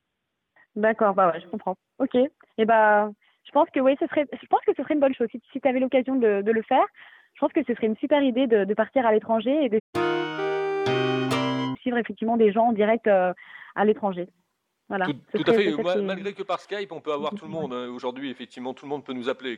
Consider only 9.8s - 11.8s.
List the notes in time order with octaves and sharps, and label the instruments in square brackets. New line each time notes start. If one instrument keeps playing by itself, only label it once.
[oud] D#3 [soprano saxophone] F4 [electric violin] A#4 F#5
[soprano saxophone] G4
[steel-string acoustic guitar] C3 [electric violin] F#4 D#5
[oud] E4 A#4 D5 [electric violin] B5 C6